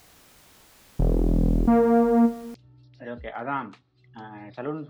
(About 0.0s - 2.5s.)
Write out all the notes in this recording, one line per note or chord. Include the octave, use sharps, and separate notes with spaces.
E1
A#3